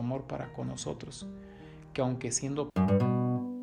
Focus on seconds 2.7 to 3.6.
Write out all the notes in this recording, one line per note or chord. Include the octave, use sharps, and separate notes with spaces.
F#2
G2
B2